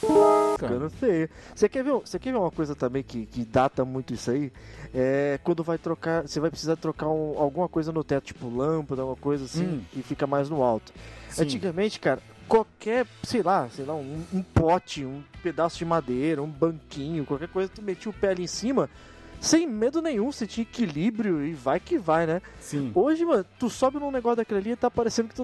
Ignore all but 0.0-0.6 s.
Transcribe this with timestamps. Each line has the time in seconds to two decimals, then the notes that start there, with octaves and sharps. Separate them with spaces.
0.03 A4
0.09 D#4
0.15 G#4
0.21 E5